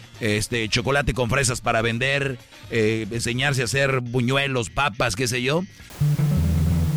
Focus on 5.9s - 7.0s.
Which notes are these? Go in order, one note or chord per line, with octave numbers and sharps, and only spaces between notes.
D3
D3 E3
F#3
E2
G3
D3 E3
F#3
E2 E3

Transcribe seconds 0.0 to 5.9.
este chocolate con fresas para vender, eh, enseñarse a hacer buñuelos, papas, qué sé yo.